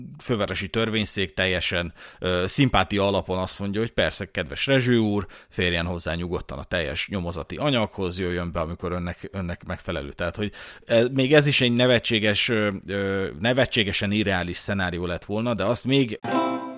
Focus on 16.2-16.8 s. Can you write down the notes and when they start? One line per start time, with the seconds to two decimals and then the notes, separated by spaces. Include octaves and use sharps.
16.24 A#2
16.28 G3
16.31 C4
16.35 E4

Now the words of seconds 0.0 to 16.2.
fővárosi törvényszék teljesen ö, szimpátia alapon azt mondja, hogy persze, kedves Rezső úr, férjen hozzá nyugodtan a teljes nyomozati anyaghoz, jöjjön be, amikor önnek, önnek megfelelő. Tehát, hogy e, még ez is egy nevetséges, ö, nevetségesen irreális szenárió lett volna, de azt még,